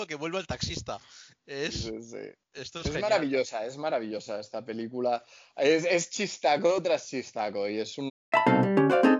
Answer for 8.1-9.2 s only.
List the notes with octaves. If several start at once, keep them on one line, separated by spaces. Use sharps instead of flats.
E5 A5 B5
C2 B2 C4 D#4 A4 F5
G3
D3 C#4 G4
F#4 C5 D5 F5
C4 C#4 D#4 G#4 A4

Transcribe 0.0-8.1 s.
a que vuelva el taxista. Es, sí, sí. esto es, maravillosa, es maravillosa esta película. Es, es chistaco tras chistaco y es un